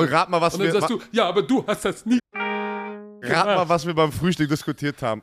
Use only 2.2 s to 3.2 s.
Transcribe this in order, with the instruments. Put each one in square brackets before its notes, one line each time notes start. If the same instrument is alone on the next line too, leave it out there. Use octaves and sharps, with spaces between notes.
[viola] G#3 [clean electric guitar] G4 A#4